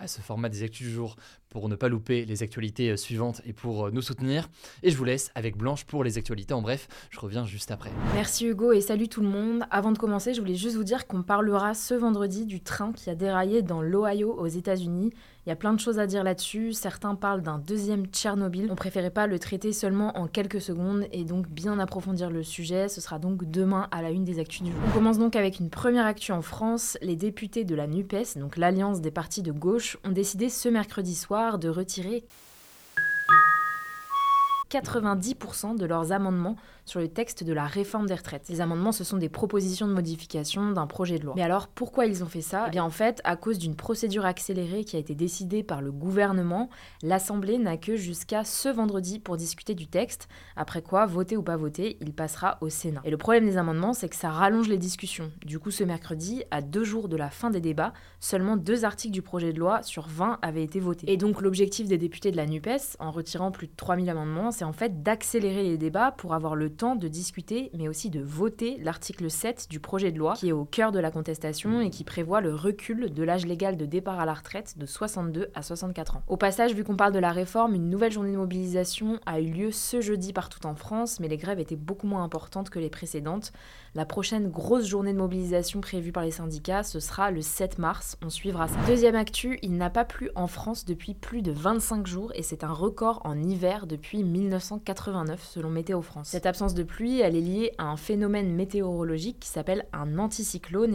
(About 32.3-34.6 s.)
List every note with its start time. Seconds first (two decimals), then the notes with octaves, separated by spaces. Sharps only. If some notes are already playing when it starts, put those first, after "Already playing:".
32.97 G#6
33.29 D#6 G#6 A#6
34.11 C#6